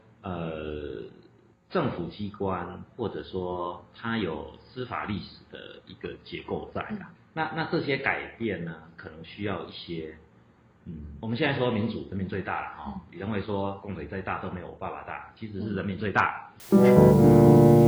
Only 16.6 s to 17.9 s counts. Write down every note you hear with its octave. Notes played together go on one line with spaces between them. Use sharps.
B2 G3
D2
A2
A#2
D3
D2